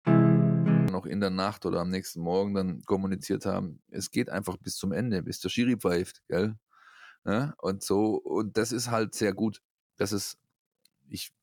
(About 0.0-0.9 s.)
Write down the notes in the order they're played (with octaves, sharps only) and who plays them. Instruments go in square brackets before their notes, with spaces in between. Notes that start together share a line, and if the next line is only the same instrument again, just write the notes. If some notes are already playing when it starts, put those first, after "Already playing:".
[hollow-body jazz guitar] C3 E3 G#3 E4
C3 E3 G#3